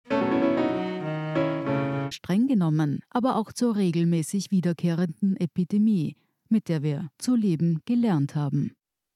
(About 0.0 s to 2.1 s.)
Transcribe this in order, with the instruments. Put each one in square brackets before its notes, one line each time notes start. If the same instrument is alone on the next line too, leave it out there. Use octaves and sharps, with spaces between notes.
[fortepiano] A3 C#4 [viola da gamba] B3
[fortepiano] F#3 A3
C#4 E4
C#4 E4
D#4 F#4
[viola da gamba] F#3
D#3
[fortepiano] C#4 E4
[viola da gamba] C#3 [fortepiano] A3 C#4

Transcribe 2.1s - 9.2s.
streng genommen, aber auch zur regelmäßig wiederkehrenden Epidemie, mit der wir zu leben gelernt haben.